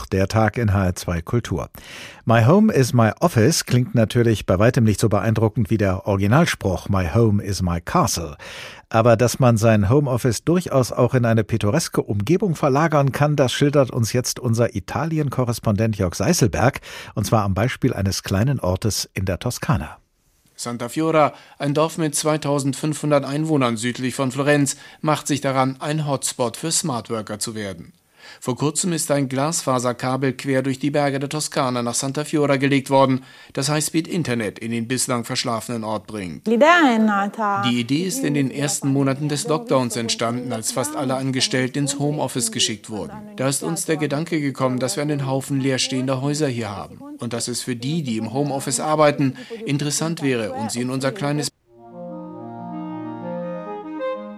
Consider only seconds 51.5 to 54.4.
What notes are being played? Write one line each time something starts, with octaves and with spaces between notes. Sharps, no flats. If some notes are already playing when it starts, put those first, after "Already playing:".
A#2
A#3
F3
D#4
A#2
A#3
F3
D#4
A#2
A#3
F3
D#4
G#3
G#4
D#4
C5
G#3